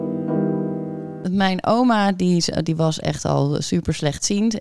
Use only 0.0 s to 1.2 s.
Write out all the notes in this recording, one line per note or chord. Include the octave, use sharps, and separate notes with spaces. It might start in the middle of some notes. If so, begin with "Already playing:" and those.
Already playing: D#3 G3 B3 E4
D#3 G3 B3 E4